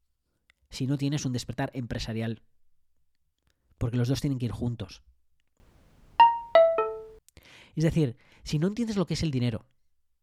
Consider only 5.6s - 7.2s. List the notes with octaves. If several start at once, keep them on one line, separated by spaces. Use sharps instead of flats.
A#5
E5
A4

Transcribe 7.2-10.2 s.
Es decir, si no entiendes lo que es el dinero,